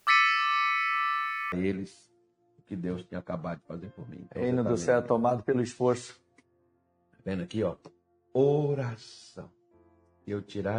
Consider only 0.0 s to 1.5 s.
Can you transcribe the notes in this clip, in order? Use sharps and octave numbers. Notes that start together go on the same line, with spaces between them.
D6 E6 A6 B6 C#7 D#7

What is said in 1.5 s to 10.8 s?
eles o que Deus tinha acabado de fazer por mim. Então, Reino tá do céu é tomado pelo esforço. Tá vendo aqui, ó? Oração eu tirar